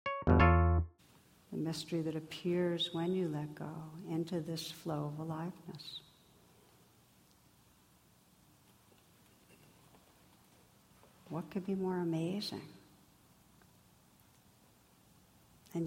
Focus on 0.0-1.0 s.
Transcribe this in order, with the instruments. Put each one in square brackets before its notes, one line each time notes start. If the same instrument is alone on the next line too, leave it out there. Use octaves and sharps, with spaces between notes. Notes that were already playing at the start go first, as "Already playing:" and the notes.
[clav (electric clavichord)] C#5
[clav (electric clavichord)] G1 B2 [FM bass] E2
[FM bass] E2 [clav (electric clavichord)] F4 A4 C#5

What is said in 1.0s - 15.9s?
The mystery that appears when you let go into this flow of aliveness. What could be more amazing? And